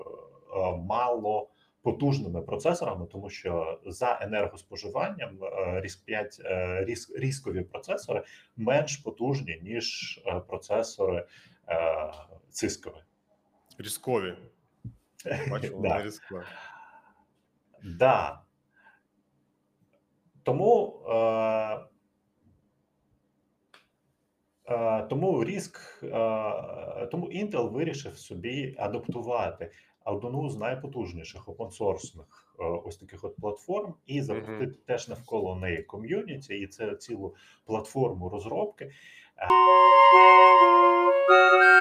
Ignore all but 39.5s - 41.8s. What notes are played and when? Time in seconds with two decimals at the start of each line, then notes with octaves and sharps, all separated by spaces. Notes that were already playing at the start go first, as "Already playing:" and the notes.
Already playing: F#4 A#5 C6
39.66 C#5
39.89 C#5
40.12 F#4
40.35 C#5
40.59 F4
40.82 C#5
41.05 C#5
41.27 F#4 D#6 F6
41.50 F#4
41.58 F6 G6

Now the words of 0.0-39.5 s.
мало. Потужними процесорами, тому що за енергоспоживанням RISC 5 е, ріск, ріскові процесори менш потужні ніж процесори цискові. Різкові. Бачу, Да. різкові. Да. Тому, е, е, тому ріск, е, тому Intel вирішив собі адаптувати одну з найпотужніших опенсорсних ось таких от платформ і запустити mm-hmm. теж навколо неї ком'юніті, і це цілу платформу розробки е,